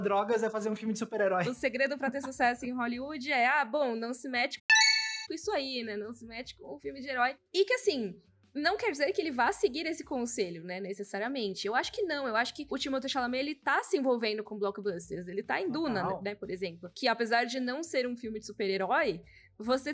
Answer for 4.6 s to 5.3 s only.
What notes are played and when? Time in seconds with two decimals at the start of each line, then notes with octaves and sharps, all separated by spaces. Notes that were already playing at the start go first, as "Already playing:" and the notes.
4.70 A5
4.75 B6
4.81 C#7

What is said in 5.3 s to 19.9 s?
com isso aí, né? Não se mete com um filme de herói. E que assim, não quer dizer que ele vá seguir esse conselho, né, necessariamente. Eu acho que não, eu acho que o Timothée Chalamet, ele tá se envolvendo com blockbusters, ele tá em Duna, né, por exemplo, que apesar de não ser um filme de super-herói, você